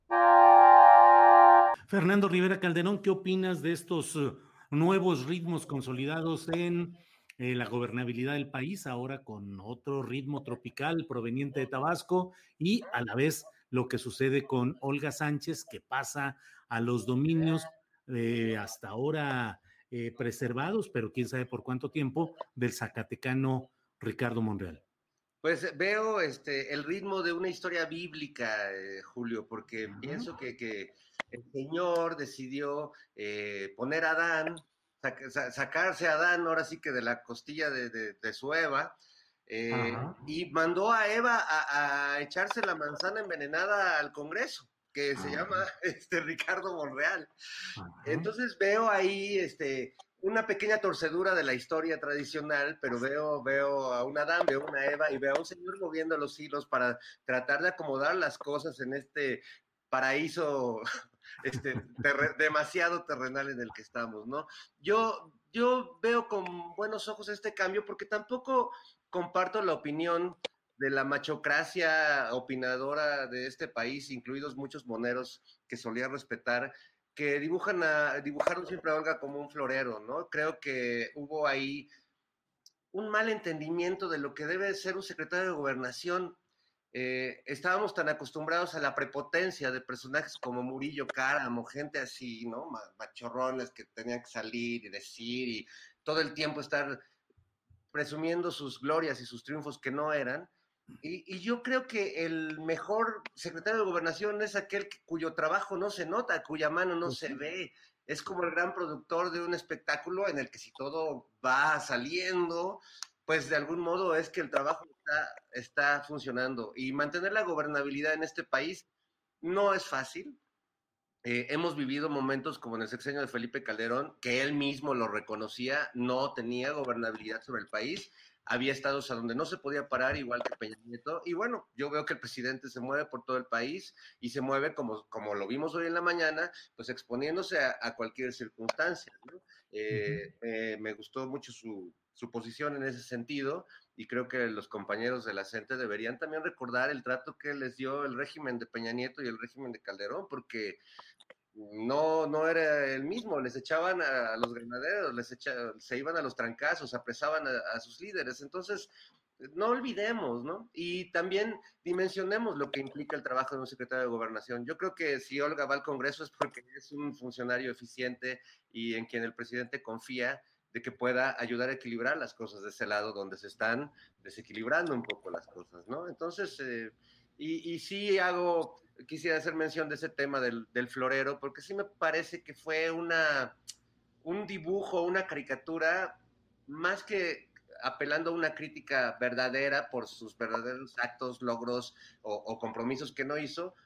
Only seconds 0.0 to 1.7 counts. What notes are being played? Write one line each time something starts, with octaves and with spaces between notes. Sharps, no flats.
F4 D5 G5 G#5 A#5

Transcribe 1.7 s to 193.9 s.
Fernando Rivera Calderón, ¿qué opinas de estos uh, nuevos ritmos consolidados en eh, la gobernabilidad del país, ahora con otro ritmo tropical proveniente de Tabasco y a la vez lo que sucede con Olga Sánchez, que pasa a los dominios eh, hasta ahora eh, preservados, pero quién sabe por cuánto tiempo, del zacatecano Ricardo Monreal. Pues veo este, el ritmo de una historia bíblica, eh, Julio, porque pienso que, que, el Señor decidió eh, poner a Adán, sacarse a Adán ahora sí que de la costilla de, de, de su Eva, eh, y mandó a Eva a, a, echarse la manzana envenenada al Congreso, que se llama este, Ricardo Monreal. Entonces veo ahí este, una pequeña torcedura de la historia tradicional, pero veo, veo a un Adán, veo a una Eva y veo a un señor moviendo los hilos para tratar de acomodar las cosas en este paraíso este, demasiado terrenal en el que estamos, ¿no? Yo, yo veo con buenos ojos este cambio porque tampoco comparto la opinión de la machocracia opinadora de este país, incluidos muchos moneros que solía respetar, que dibujan a, dibujaron siempre a Olga como un florero, ¿no? Creo que hubo ahí un mal entendimiento de lo que debe ser un secretario de gobernación. Eh, estábamos tan acostumbrados a la prepotencia de personajes como Murillo Cáramo, gente así, ¿no? Machorrones que tenían que salir y decir y todo el tiempo estar presumiendo sus glorias y sus triunfos que no eran. Y, y, yo creo que el mejor secretario de gobernación es aquel que, cuyo trabajo no se nota, cuya mano no se ve. Es como el gran productor de un espectáculo en el que si todo va saliendo, pues de algún modo es que el trabajo está, está funcionando. Y mantener la gobernabilidad en este país no es fácil. Eh, hemos vivido momentos como en el sexenio de Felipe Calderón, que él mismo lo reconocía, no tenía gobernabilidad sobre el país había estados a donde no se podía parar, igual que Peña Nieto. Y bueno, yo veo que el presidente se mueve por todo el país y se mueve como, como lo vimos hoy en la mañana, pues exponiéndose a, a cualquier circunstancia. ¿no? Eh, uh -huh. eh, me gustó mucho su, su posición en ese sentido y creo que los compañeros de la CENTE deberían también recordar el trato que les dio el régimen de Peña Nieto y el régimen de Calderón, porque no, no era el mismo, les echaban a, los granaderos, les echa, se iban a los trancazos, apresaban a, a, sus líderes, entonces no olvidemos, ¿no? Y también dimensionemos lo que implica el trabajo de un secretario de gobernación. Yo creo que si Olga va al Congreso es porque es un funcionario eficiente y en quien el presidente confía de que pueda ayudar a equilibrar las cosas de ese lado donde se están desequilibrando un poco las cosas, ¿no? Entonces, eh, y, sí hago, quisiera hacer mención de ese tema del, florero, porque sí me parece que fue una, un dibujo, una caricatura, más que apelando a una crítica verdadera por sus verdaderos actos, logros o, compromisos que no hizo,